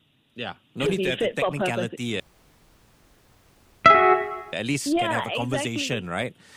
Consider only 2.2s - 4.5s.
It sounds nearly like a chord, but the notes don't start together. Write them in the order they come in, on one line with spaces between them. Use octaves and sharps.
E5 G#4 F#4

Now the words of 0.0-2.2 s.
Yeah, no need to have the technicality.